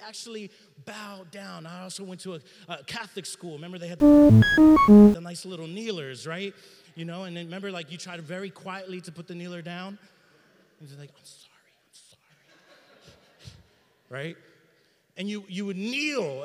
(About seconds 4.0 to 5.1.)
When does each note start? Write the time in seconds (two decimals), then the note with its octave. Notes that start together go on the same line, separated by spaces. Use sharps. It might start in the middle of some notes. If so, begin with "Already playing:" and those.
4.01 D4
4.29 A2
4.42 G#6
4.58 D#4
4.76 C#6
4.88 G#3